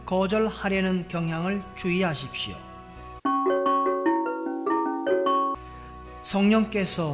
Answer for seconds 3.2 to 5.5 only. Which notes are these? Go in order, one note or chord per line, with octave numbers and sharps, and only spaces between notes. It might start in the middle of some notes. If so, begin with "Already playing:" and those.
C#4 C#6
F#4 A4 C#5
C#4 C#6
F#4 A4 C#5
E4
B4
C#4
E4 G#4
C#4
F#4 A4 C#5
C#4 C#6